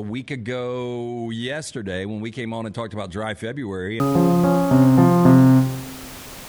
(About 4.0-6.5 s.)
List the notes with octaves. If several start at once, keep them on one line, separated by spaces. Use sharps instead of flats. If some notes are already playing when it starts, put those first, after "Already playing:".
Already playing: C#3 D#6
F3
C#4
C3
F3
C3